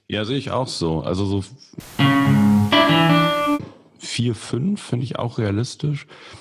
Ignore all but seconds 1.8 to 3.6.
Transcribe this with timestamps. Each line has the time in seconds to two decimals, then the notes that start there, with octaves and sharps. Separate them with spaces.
2.00 C#3
2.25 G#2
2.72 D4 E4
2.89 E3
3.09 D4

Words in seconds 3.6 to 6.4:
vier, fünf finde ich auch realistisch.